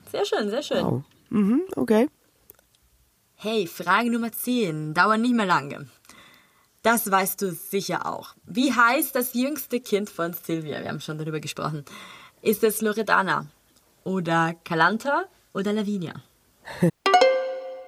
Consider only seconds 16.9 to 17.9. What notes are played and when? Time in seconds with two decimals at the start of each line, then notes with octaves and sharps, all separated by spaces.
17.06 G4
17.14 F#5
17.21 C5